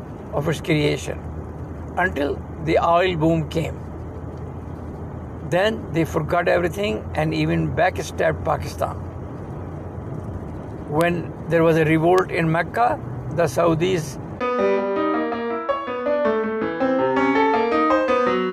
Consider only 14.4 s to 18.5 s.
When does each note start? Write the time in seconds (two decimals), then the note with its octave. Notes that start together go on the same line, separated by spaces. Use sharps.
14.41 B3
14.58 G3
14.77 G3
14.96 D#4
15.14 A#3
15.32 A#3
15.50 E4
15.69 C#5
15.87 B3
16.06 D4
16.25 A3
16.44 A3
16.62 E3
16.80 C4
16.99 C3
17.16 C#4
17.35 A4
17.54 A#3
17.72 D#4
17.90 C5
18.08 B3
18.27 F#3